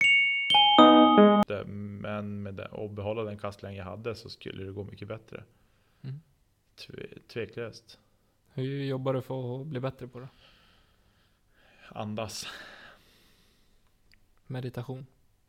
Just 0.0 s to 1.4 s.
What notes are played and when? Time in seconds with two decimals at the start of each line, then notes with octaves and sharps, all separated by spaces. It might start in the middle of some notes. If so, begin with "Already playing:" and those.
0.01 C#7 F7
0.50 G#5 G7
0.78 B3 D#4 D#6
1.18 G#3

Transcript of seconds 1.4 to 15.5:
det, men med det, och behålla den kastlängd jag hade så skulle det gå mycket bättre. Mm. Tve, tveklöst. Hur jobbar du för att bli bättre på det? Andas. Meditation,